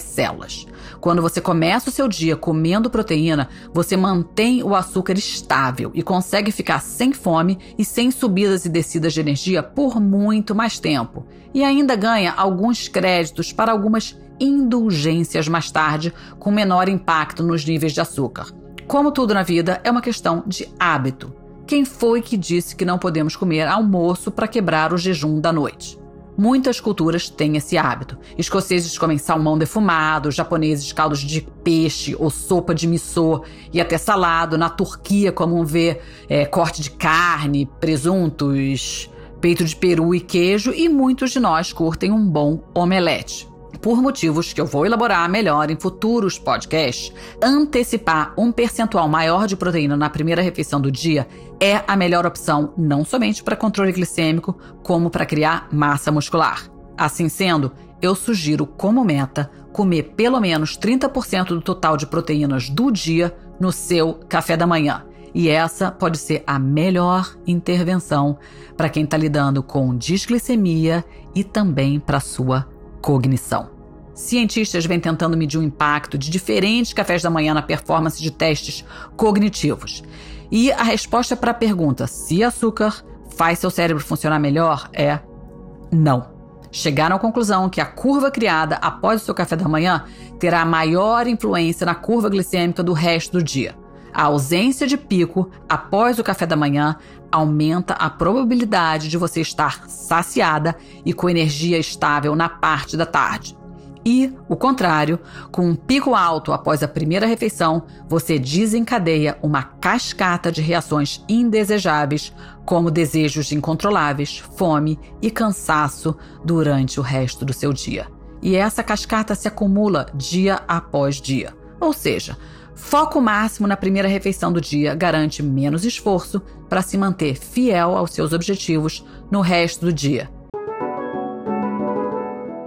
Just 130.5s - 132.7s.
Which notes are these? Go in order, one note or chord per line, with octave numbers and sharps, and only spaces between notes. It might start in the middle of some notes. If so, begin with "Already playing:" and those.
G#4
A4
B3 D4 F#4 B4
C#5
A3 C#4 F#4
G#3 C#4 F#4 A4
B4
B3 D4 F#4
B4
G#4
B4
B3 F#4 A4
B3 E4